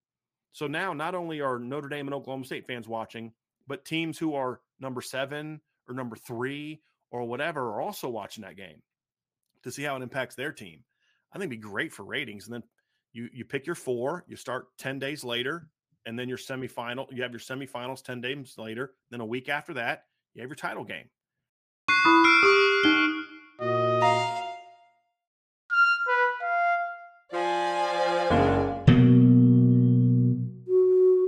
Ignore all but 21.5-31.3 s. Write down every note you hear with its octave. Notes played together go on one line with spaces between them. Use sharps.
C#6 F#6 C7 D#7
E4 B5 D#6
E6 F6 C7 D7
G4 C#6 D#6
D#4 G7
A#2 F#4 D#5
F5 A#5
F6
B4
F5
F3 D5 G#5
F#1 G#3 D4 F4
B2 F#3 A#3
F#4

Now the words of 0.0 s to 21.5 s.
so now not only are notre dame and oklahoma state fans watching but teams who are number seven or number three or whatever are also watching that game to see how it impacts their team i think it'd be great for ratings and then you you pick your four, you start 10 days later, and then your semifinal, you have your semifinals 10 days later. Then a week after that, you have your title game.